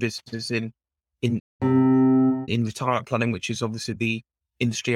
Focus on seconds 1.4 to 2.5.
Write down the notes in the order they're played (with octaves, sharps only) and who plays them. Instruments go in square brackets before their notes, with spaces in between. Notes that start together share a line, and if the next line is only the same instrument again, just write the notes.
[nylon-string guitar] C3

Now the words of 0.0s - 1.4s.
business in, in,